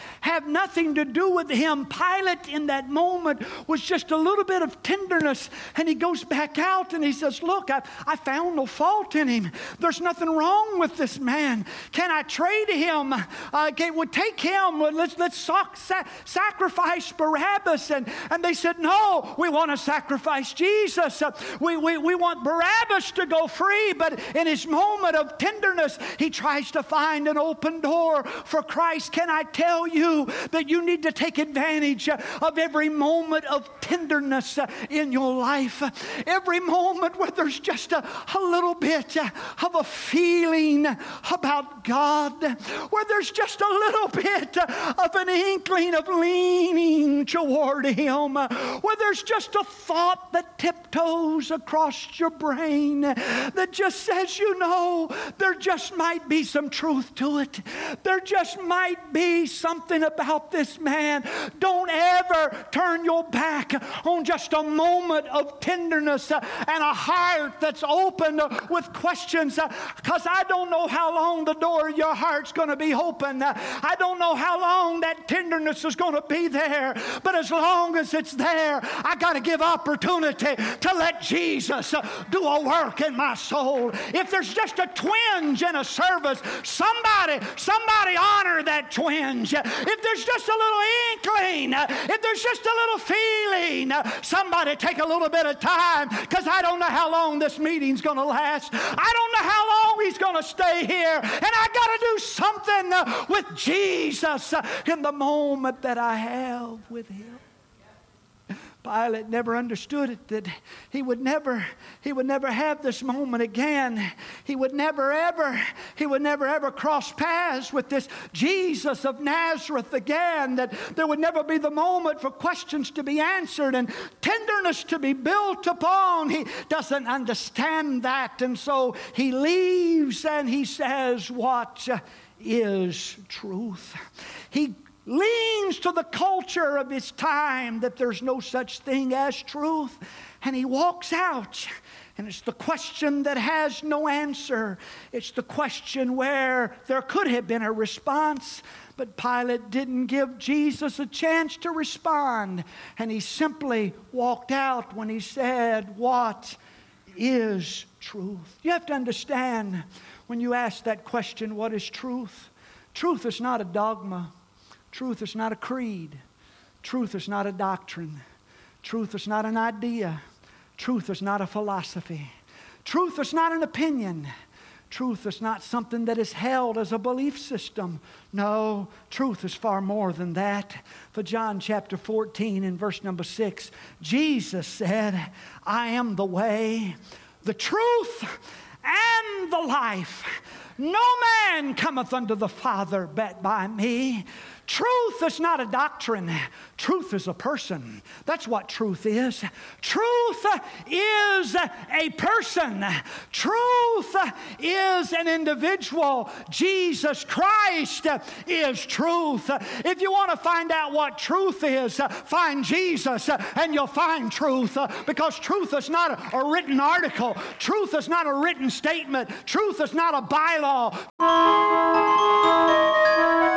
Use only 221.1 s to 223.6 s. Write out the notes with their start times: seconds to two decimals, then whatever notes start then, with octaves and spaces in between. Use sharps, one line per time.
221.20 E4 C6
221.28 C#6
221.36 C6
221.45 G#4
221.69 E4
221.94 G#4 A5
222.08 C6
222.18 G#4 C#6
222.43 E4 D#6
222.68 D#5 C#6
222.93 D#5
223.05 G#6
223.17 E4
223.41 F#5